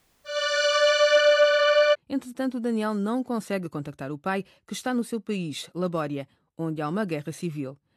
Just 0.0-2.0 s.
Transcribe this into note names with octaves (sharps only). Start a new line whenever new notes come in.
D5 F#6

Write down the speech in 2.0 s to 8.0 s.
Entretanto, Daniel não consegue contactar o pai, que está no seu país, Labória, onde há uma guerra civil.